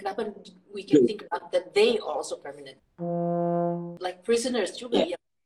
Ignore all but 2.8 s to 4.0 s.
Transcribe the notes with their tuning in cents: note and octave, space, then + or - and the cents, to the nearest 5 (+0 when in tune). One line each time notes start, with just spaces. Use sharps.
F3 -25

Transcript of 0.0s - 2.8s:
Kenapa we can think about that they are also permanent?